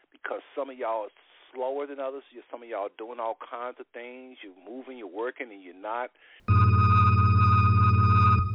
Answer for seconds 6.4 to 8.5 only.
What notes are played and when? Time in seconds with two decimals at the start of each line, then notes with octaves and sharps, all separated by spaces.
6.48 F#2 A2 D#6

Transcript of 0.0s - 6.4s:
because some of y'all are slower than others. You some of y'all are doing all kinds of things. You're moving, you're working, and you're not